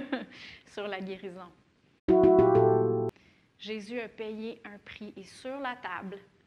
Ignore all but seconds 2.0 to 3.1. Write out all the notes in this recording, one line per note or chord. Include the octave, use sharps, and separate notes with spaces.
F#3 E4 F#4
A3 E4 F#4
A#2 F4 G4
A#2 G4 A4